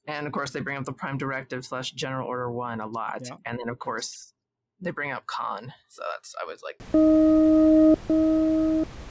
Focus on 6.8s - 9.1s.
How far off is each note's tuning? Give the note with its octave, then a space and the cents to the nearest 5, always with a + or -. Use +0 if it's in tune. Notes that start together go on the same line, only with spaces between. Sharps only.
D#4 +10
D#4 +30